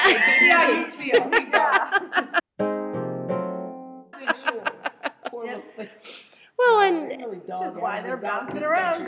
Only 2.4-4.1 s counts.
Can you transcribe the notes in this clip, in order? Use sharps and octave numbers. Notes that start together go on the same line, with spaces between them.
G#3 C4 D#4 G#4
C3 F3 A#3
F#3 A3 C4 F4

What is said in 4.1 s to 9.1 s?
cinch yours. Poor Yep. little. Well, and really Which dog is why they're animals out in bouncing around country.